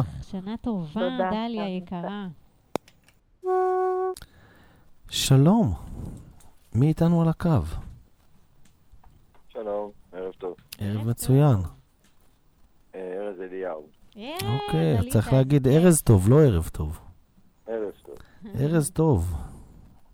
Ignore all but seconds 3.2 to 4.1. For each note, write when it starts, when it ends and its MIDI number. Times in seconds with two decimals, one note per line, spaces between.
3.44 4.11 66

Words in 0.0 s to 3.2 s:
לך. שנה טובה, תודה. דליה יקרה.